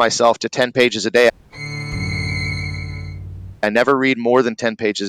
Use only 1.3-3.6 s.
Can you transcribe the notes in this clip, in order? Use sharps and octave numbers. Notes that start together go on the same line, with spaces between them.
A2 D3 C7 C#7
A1 F#2